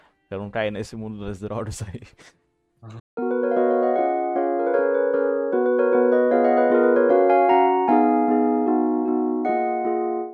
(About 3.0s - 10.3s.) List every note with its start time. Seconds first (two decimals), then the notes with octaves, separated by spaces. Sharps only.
3.17 B3 F#4 A#4
3.31 B4
3.43 A#4 C#5
3.51 F5
3.56 B3 F#4 B4 D#5
3.69 C#5 F5
3.82 D#5 F#5
3.96 C#4 F4 G#4 D#5 F#5
4.36 C#4 F4 G#4 C#5 F5
4.59 A#4
4.67 B4
4.74 C#4 G#4 A#4 C#5
4.94 B4
5.13 C#4 G#4 A#4 C#5
5.52 B3 F#4 B4
5.66 B4
5.79 A#4 C#5
5.92 B3 F#4 B4
6.12 B4 D#5
6.31 B3 F4 G#4 C#5 F5
6.44 D#5 F#5
6.57 B4 D#5
6.70 B3 F4 G#4 A#4
6.83 B4
6.96 A#4 C#5
7.09 C#4 F#4 C#5 F5
7.29 F5 G#5
7.49 C#4 F#4 F#5 A#5
7.88 B3 D#4 G#4 F5 G#5
8.28 B3 D#4 G#4
8.66 B3 D#4 F#4
9.05 B3 D#4 F#4
9.45 A#3 F4 G#4 D#5 F#5
9.85 A#3 F4 G#4